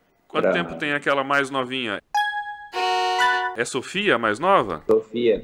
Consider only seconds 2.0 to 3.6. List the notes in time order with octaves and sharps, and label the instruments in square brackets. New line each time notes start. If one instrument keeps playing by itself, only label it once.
[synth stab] G#5 G#6
[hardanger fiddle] F#4 A#4
[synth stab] B5 F#6 A6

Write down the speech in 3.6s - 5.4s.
É Sofia, a mais nova? Sofia.